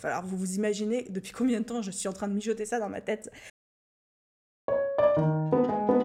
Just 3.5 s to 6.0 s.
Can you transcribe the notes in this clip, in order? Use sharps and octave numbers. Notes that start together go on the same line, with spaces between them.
C#5
D5
D#3
B3
G#3
B3